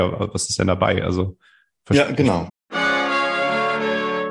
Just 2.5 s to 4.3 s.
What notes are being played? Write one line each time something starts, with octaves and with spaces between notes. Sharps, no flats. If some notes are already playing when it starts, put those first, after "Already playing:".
F3 G#3 C#4 D5 F#5
C#5 F5
D3 F#3 A3
A4 C#5